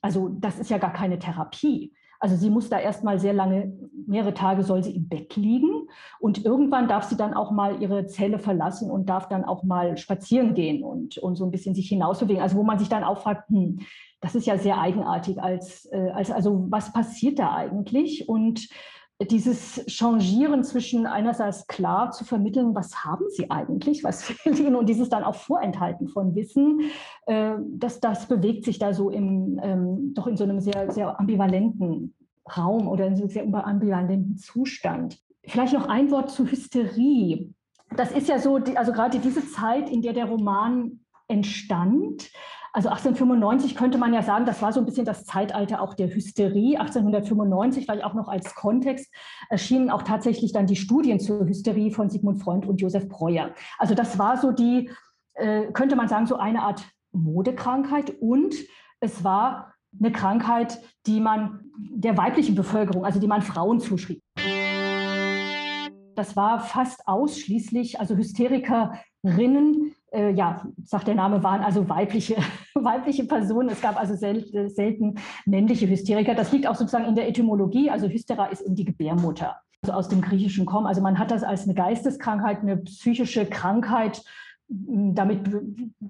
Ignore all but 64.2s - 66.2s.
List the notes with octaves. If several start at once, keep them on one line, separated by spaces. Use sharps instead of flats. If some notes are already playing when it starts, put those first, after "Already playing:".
G3 D4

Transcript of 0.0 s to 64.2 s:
Also das ist ja gar keine Therapie. Also sie muss da erstmal sehr lange, mehrere Tage soll sie im Bett liegen und irgendwann darf sie dann auch mal ihre Zelle verlassen und darf dann auch mal spazieren gehen und, und so ein bisschen sich hinausbewegen. Also wo man sich dann auch fragt, hm, das ist ja sehr eigenartig als, äh, als also was passiert da eigentlich? Und dieses Changieren zwischen einerseits klar zu vermitteln, was haben sie eigentlich, was fehlt ihnen und dieses dann auch Vorenthalten von Wissen, äh, das, bewegt sich da so im, ähm, doch in so einem sehr, sehr ambivalenten Raum oder in so einem sehr ambivalenten Zustand. Vielleicht noch ein Wort zu Hysterie. Das ist ja so, also gerade diese Zeit, in der der Roman entstand, also 1895 könnte man ja sagen, das war so ein bisschen das Zeitalter auch der Hysterie. 1895, weil auch noch als Kontext erschienen auch tatsächlich dann die Studien zur Hysterie von Sigmund Freund und Josef Breuer. Also das war so die, äh, könnte man sagen, so eine Art Modekrankheit und es war eine Krankheit, die man der weiblichen Bevölkerung, also die man Frauen zuschrieb.